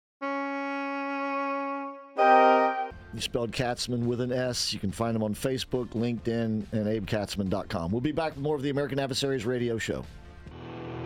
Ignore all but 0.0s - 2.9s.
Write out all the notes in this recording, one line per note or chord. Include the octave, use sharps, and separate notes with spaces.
C#4
C4 G4 A#4 D#5 G5